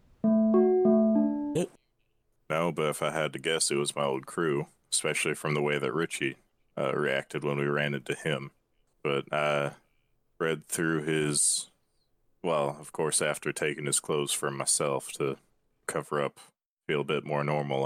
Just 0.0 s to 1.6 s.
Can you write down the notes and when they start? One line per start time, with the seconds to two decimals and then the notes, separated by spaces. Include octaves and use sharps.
0.24 A3
0.54 F#4
0.85 A3
1.15 D4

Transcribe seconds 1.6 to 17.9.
it? No, but if I had to guess, it was my old crew, especially from the way that Richie uh, reacted when we ran into him. But I read through his. Well, of course, after taking his clothes for myself to cover up, feel a bit more normal,